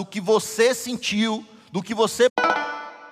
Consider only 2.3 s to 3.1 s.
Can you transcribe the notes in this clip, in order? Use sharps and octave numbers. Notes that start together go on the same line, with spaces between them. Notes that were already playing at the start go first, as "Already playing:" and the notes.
B4
E4
B4
D4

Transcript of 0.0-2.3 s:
que você sentiu, do que você